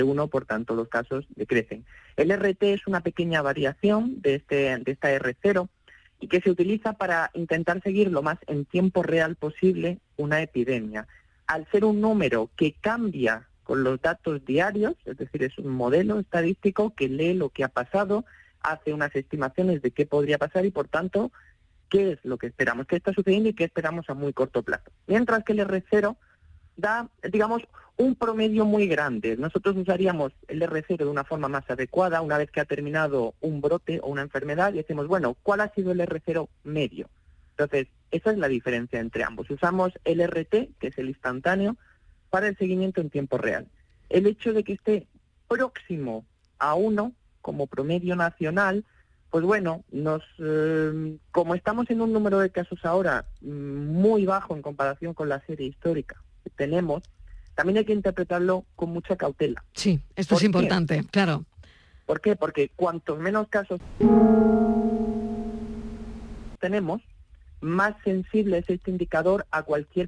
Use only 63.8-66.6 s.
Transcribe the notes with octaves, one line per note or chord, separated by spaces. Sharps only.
A3 A#3 G#4